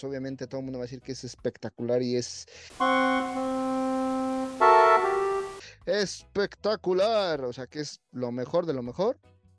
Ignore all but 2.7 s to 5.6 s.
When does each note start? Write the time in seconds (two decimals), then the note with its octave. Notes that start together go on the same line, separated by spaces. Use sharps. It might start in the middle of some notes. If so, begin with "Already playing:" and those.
2.80 C4 F#5 C6 C#6
3.35 C4
4.61 F#4 A4 A#4 E5 A5
5.03 G4